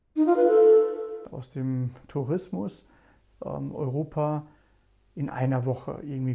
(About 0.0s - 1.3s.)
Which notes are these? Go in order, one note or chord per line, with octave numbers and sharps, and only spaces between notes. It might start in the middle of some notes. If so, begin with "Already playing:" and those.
D#4
F4
B4
A4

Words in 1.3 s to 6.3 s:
aus dem Tourismus, ähm, Europa in einer Woche irgendwie